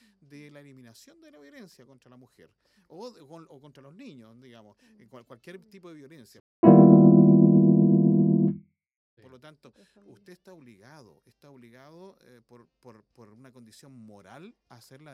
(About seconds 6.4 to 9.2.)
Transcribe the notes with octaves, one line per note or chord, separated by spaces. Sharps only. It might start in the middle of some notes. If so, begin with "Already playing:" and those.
D#3 G3 A#3 B3 E4 F4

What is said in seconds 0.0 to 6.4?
de la eliminación de la violencia contra la mujer o, de- con- o contra los niños, digamos, eh, cual- cualquier tipo de violencia.